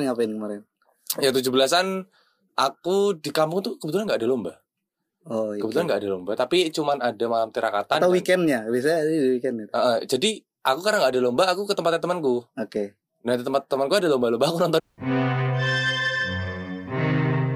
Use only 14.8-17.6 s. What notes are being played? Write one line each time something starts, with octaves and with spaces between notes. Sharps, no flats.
C3 B3
C5 G6 A6
F#2
C3 D#3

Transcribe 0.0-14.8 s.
ngapain kemarin Ya 17-an aku di kampung tuh kebetulan nggak ada lomba. oh iya. Kebetulan nggak ada lomba, tapi cuman ada malam tirakatan. atau dan- weekendnya biasanya di weekend itu Uh, uh, jadi aku karena nggak ada lomba, aku ke tempatnya temanku. oke Nah di tempat temanku ada lomba-lomba, aku nonton